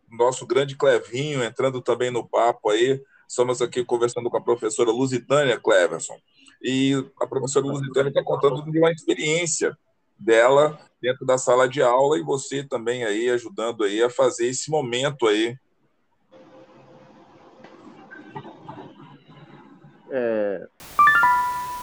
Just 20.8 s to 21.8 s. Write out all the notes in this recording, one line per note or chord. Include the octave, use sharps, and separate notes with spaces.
D6
A6
F6
B5